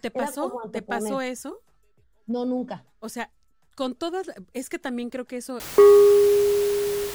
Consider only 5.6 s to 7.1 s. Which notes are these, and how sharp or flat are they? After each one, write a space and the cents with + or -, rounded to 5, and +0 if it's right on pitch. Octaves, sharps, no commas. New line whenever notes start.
G#4 -30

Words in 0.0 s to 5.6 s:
te pasó, ¿te pasó eso? No, nunca. O sea, con todas, es que también creo que eso